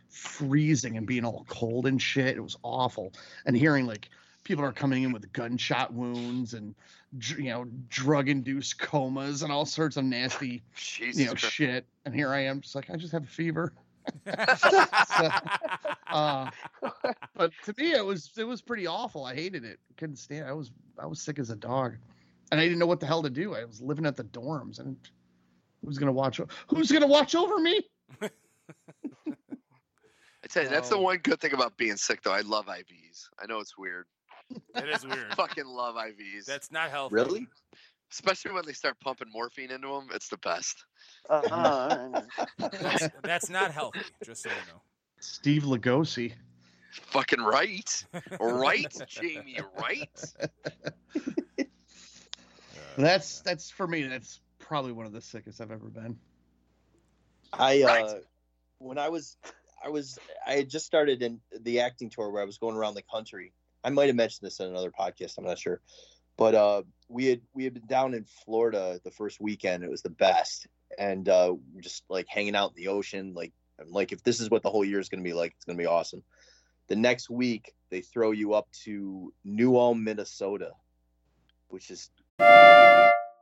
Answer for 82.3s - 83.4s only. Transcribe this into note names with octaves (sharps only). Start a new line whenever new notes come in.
D5 F5